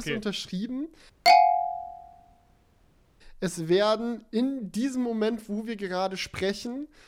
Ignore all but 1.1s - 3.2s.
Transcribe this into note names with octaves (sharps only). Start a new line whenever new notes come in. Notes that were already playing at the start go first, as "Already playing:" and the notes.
F5 F#5 G#5